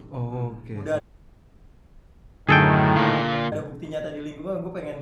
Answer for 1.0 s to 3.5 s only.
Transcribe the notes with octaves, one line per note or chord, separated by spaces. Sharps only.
F#2 A2 D3 D#3 G#4 A4 G5
A#3 F4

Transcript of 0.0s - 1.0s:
Oh, Oke. udah